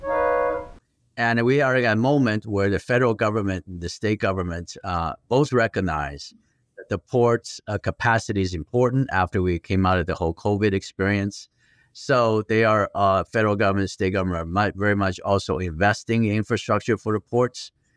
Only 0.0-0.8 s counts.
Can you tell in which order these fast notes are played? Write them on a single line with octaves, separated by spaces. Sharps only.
C#5 D#4 F5 B4